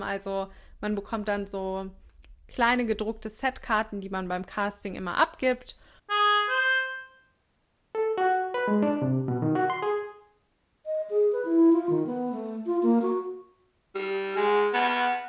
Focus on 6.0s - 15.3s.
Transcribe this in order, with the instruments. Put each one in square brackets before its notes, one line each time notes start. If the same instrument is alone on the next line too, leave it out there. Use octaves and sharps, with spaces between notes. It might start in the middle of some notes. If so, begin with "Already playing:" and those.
[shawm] G#4
C5
[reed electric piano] A4
F#4
B4
G#3
D4
C3
B2
D#3
F#4
C6
G#4
[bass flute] D#5
G#4
B4
E4
F4
D#3
B3
A3
F4
A#3
F#4
[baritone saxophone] G3
G#3
B3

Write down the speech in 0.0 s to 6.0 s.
Also man bekommt dann so kleine gedruckte Setkarten, die man beim Casting immer abgibt.